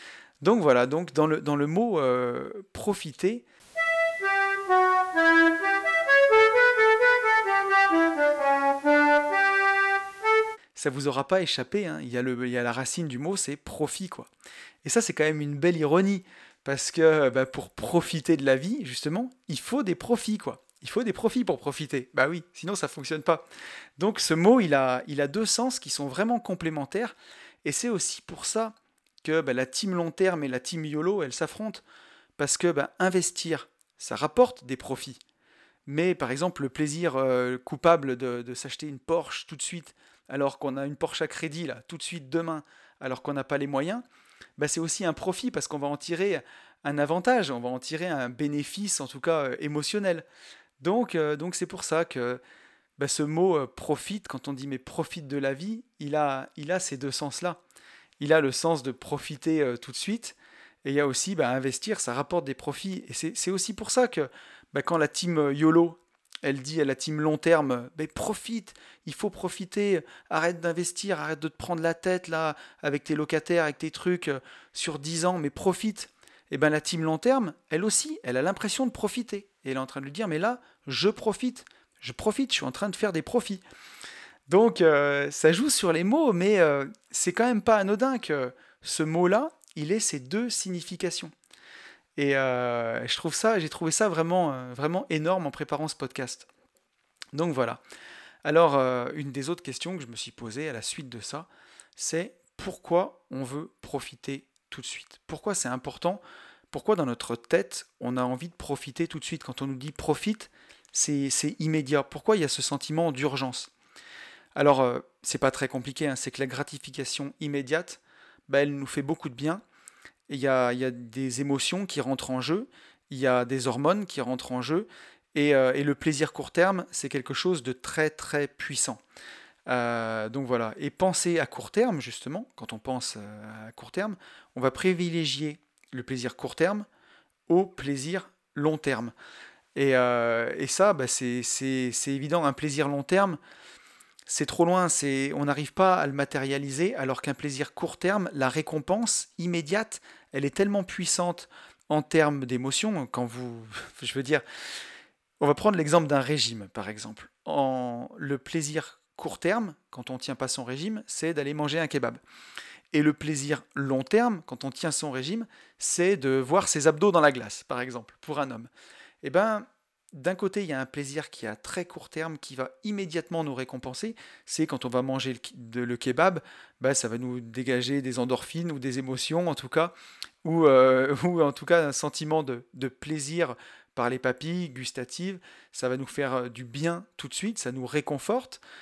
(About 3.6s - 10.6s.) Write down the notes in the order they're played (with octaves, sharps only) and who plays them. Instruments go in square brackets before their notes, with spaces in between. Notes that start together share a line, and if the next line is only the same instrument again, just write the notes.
[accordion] E5
G4
F#4
E4
G4
E5
C#5
A4
B4
A4
B4
A4
G4
G4
E4
D4
C#4
D4
G4
A4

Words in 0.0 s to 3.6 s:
Donc voilà, donc dans le, mot euh, profiter,